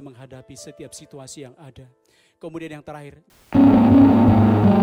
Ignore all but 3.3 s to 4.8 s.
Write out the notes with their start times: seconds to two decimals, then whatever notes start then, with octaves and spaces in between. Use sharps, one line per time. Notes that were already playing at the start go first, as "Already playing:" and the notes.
3.55 G#2 B3 C#4
3.73 A#3 C4
3.91 G#2 B3 C#4
4.09 A#3 C4
4.27 G#2 G#3 A#3
4.63 G3 A3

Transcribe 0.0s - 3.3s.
menghadapi setiap situasi yang ada. Kemudian yang terakhir,